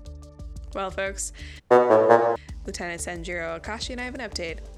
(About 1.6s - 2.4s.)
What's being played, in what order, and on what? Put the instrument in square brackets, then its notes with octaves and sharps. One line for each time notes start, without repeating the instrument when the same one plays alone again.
[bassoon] B2
A2
A#2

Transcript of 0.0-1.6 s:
Well, folks,